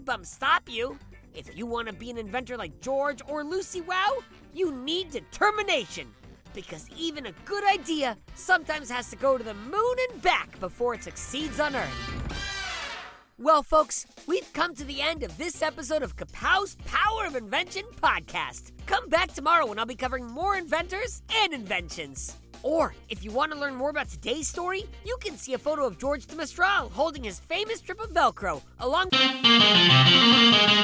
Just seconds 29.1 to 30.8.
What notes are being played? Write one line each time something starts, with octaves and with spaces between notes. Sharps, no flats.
C4
A#3
G#3
F3
C3
F3
C4
A#3
C4
A#3
G#3
G#3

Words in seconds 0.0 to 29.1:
bumps stop you. If you want to be an inventor like George or Lucy Wow, you need determination. Because even a good idea sometimes has to go to the moon and back before it succeeds on Earth. Well, folks, we've come to the end of this episode of Kapow's Power of Invention podcast. Come back tomorrow when I'll be covering more inventors and inventions. Or, if you want to learn more about today's story, you can see a photo of George de Mestral holding his famous strip of Velcro, along